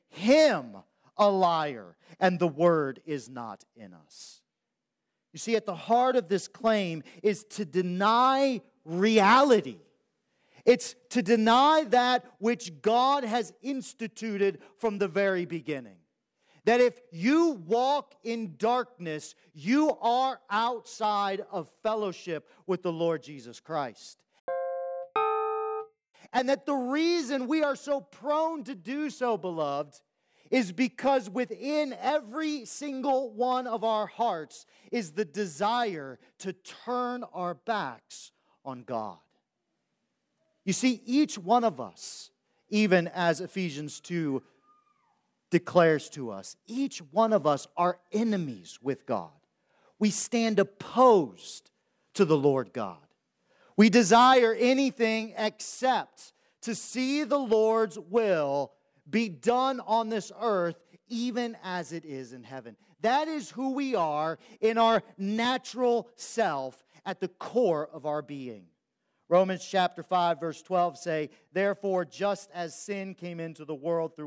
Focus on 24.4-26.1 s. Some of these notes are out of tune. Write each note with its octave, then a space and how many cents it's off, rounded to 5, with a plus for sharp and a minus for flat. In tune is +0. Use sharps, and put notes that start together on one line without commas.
C5 +20 F5 -5
A4 -15 G5 +10 D#6 +0